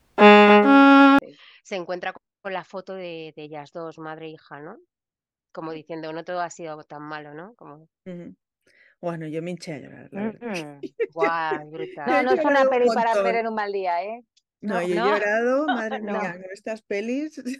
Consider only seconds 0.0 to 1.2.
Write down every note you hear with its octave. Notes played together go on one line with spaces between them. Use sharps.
G#3
C#4